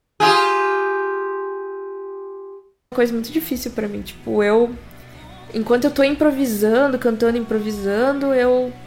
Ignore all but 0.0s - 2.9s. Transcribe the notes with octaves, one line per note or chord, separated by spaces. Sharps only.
F4 G4 G#4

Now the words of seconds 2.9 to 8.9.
coisa muito difícil pra mim. Tipo, eu. Enquanto eu tô improvisando, cantando, improvisando, eu